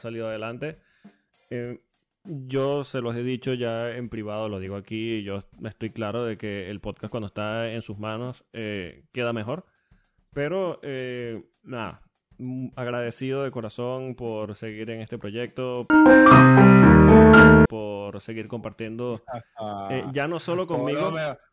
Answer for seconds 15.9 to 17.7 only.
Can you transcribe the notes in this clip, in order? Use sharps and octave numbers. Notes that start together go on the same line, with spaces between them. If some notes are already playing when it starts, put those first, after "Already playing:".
Already playing: D#4 F6
C4
D6
C3 D#6
G3
D#2
A3
D#2 F6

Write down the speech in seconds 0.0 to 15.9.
salido adelante. Eh, yo se los he dicho ya en privado, lo digo aquí, yo estoy claro de que el podcast cuando está en sus manos queda mejor. Pero, nada, agradecido de corazón por seguir en este proyecto,